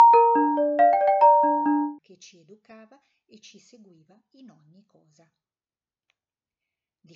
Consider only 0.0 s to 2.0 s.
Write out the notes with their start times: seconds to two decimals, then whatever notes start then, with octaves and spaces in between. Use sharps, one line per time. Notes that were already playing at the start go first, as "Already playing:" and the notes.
Already playing: A#5
0.14 A#4
0.35 D4
0.57 D5
0.79 D5 F5
0.93 G5
1.01 D5
1.07 G5
1.21 D5 A#5
1.43 D4
1.66 D4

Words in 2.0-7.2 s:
che ci educava e ci seguiva in ogni cosa. Di